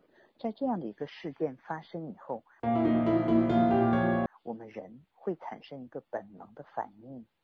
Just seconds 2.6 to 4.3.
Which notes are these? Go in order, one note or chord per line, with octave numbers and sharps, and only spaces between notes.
A#2 A#3
E4
A#1 D#4
A#1 E4
A#1 E4
A#1 F4
A#2 G4
F3 C#5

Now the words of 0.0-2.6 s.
在这样的一个事件发生以后，